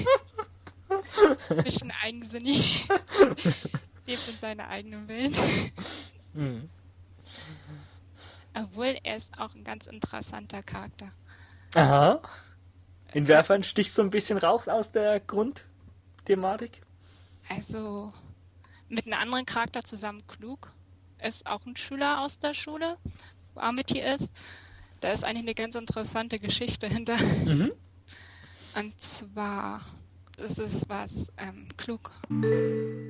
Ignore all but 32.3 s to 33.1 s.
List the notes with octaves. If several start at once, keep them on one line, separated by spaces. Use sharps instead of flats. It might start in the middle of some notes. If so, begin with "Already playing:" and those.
Already playing: B2 A3 D4
A4
B4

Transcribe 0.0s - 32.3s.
Bisschen eigensinnig. Lebt in seiner eigenen Welt. Mhm. Obwohl er ist auch ein ganz interessanter Charakter. Aha. Inwiefern sticht so ein bisschen raus aus der Grundthematik? Also mit einem anderen Charakter zusammen klug. Ist auch ein Schüler aus der Schule, wo Amity ist. Da ist eigentlich eine ganz interessante Geschichte hinter. Mhm. Und zwar, ist was ähm, klug